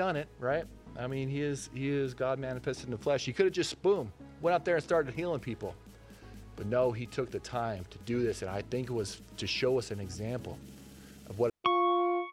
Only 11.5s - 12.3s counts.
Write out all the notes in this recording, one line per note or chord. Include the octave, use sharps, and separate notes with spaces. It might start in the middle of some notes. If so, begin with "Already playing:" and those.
F4 C#6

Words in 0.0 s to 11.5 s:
done it, right? I mean, he is he is God manifested in the flesh. He could have just boom went out there and started healing people, but no, he took the time to do this, and I think it was to show us an example of what